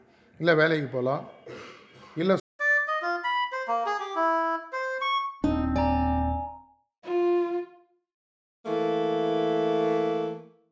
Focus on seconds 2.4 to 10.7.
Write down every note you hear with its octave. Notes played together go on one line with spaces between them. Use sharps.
D5
D#5
F4
B5
C5
A#3
G#4
G4
E4
C5
C#6
D#1 C4 D4 D#4
D5 G#5 A#5
F4
E3 A3 A#3